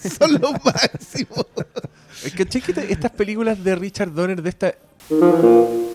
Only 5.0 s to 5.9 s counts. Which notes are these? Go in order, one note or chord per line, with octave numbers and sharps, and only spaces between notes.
D#3
F3
E3
A#2